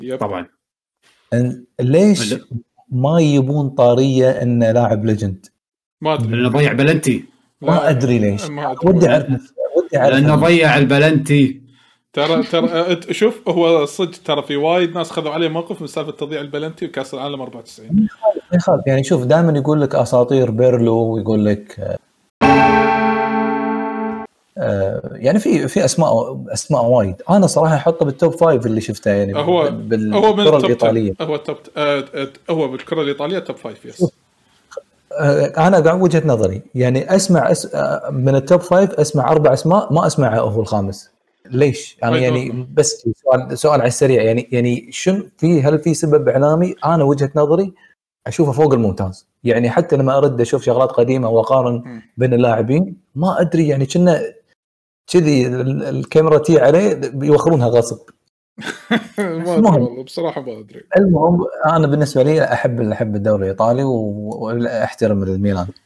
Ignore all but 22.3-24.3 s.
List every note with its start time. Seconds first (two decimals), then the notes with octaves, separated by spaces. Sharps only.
22.41 C#3 A3 G5 E7